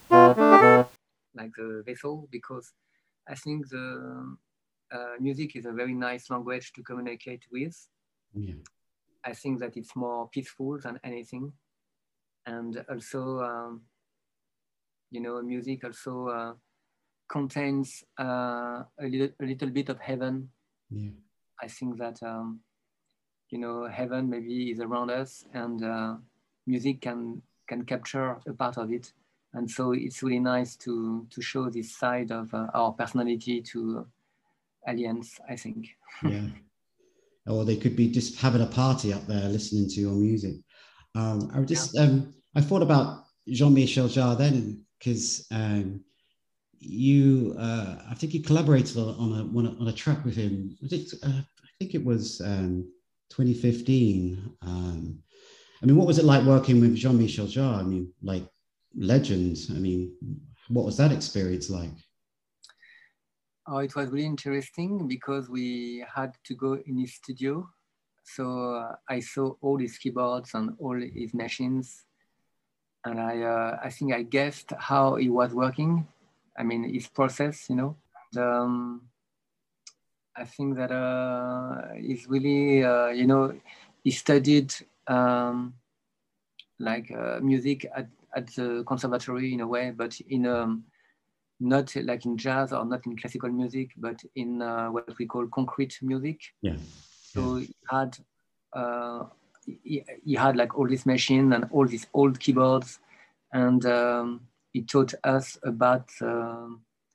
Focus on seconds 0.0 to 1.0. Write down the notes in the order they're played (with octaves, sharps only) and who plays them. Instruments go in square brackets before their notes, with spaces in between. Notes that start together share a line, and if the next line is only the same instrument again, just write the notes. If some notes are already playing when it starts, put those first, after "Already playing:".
[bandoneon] B2 F4
A3 D4
G4
B2 A4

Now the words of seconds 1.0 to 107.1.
like the vessel, because I think the uh, music is a very nice language to communicate with. Yeah. I think that it's more peaceful than anything, and also, um, you know, music also uh, contains uh, a little a little bit of heaven. Yeah. I think that um, you know heaven maybe is around us, and uh, music can can capture a part of it. And so it's really nice to to show this side of uh, our personality to aliens. I think. yeah. Or they could be just having a party up there listening to your music. Um, I just yeah. um, I thought about Jean-Michel Jarre then because um, you uh, I think you collaborated on a, on a, on a track with him. Was it, uh, I think it was um, 2015. Um, I mean, what was it like working with Jean-Michel Jarre? I mean, like legends. I mean, what was that experience like? Oh, it was really interesting because we had to go in his studio. So uh, I saw all his keyboards and all his machines, and I uh, I think I guessed how he was working. I mean, his process, you know. And, um, I think that uh, he's really, uh, you know, he studied um, like uh, music at, at the conservatory in a way, but in um, not like in jazz or not in classical music, but in uh, what we call concrete music. Yeah. So he had uh, he, he, had like all these machines and all these old keyboards, and um, he taught us about um,